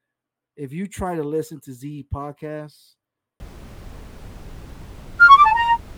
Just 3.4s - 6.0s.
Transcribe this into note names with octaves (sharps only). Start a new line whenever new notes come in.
F6
C#6
D6
A5
A#5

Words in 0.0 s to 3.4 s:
If you try to listen to Z podcasts,